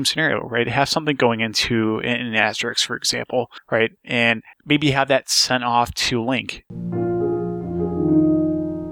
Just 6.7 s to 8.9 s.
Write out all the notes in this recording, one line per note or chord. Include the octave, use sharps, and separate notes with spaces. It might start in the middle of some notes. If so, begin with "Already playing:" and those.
Already playing: A#2 F3
A#2 F4
G#4
F3 F4
F2 F4
G#4
F4
D#3
D#4